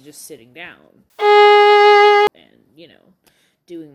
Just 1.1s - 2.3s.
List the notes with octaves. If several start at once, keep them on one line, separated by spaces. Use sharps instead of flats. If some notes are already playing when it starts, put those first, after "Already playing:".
G#4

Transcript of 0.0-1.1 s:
just sitting down